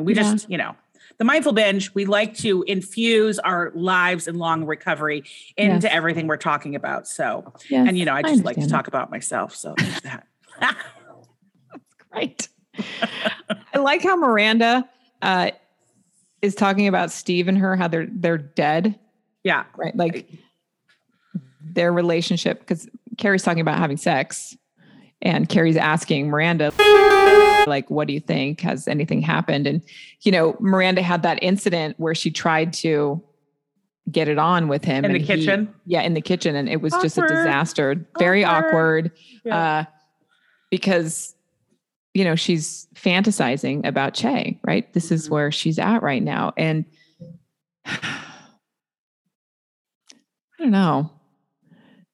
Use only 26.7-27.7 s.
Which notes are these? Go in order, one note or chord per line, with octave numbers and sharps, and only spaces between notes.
G#4
G4
G4
G#4